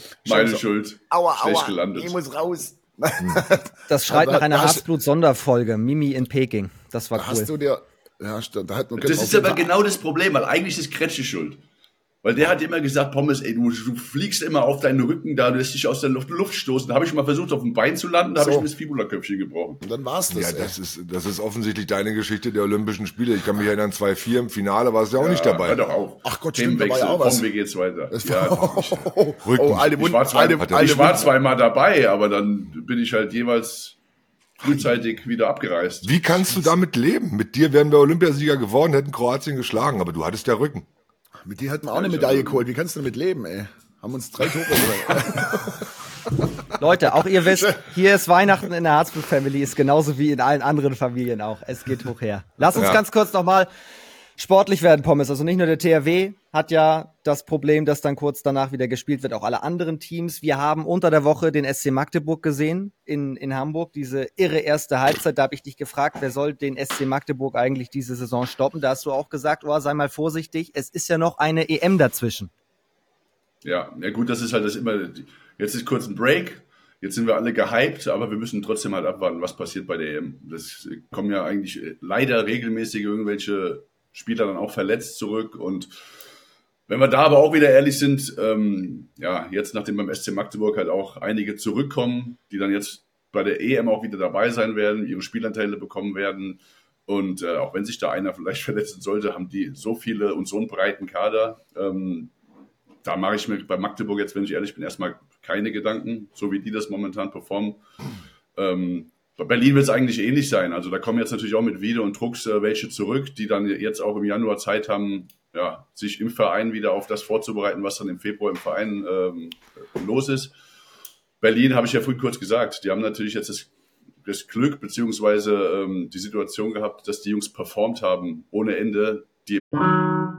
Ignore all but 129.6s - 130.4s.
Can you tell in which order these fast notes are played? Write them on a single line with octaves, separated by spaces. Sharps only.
D3 D#3 F#3